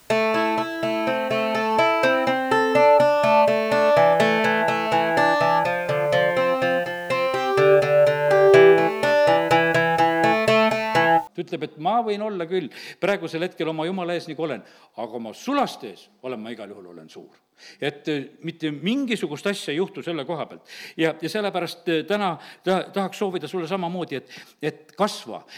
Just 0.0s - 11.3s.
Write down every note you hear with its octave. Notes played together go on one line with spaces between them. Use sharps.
A3
E4
E4
A3
C4
A3
A4
E4
C4
C4
A4
D4
D4
A3
A3
D4
E3
A3
E3
A3
E3
D4
E3
F3
D3
F3
C4
F3
F3
C4
G4
D3
D3
D3
G4
E3
A3
D4
E3
E3
E3
E3
A3
A3
A3
E3